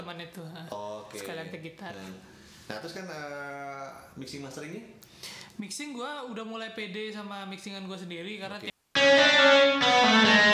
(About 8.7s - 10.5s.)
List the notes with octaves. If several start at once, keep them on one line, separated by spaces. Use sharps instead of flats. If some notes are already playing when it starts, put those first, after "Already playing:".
C#4
D4
C#4
B3
A3
G#3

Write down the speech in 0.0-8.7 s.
teman itu. Oke. sekalian take gitar Nah, nah, terus kan eh, mixing masteringnya? Mixing gue udah mulai pede sama mixingan gue sendiri karena Oke.